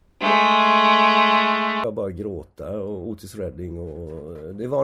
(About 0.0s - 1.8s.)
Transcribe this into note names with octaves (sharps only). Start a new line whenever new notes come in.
G#3 A3